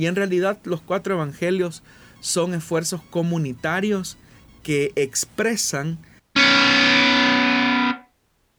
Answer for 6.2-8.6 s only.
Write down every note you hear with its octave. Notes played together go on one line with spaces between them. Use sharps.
B3 C#4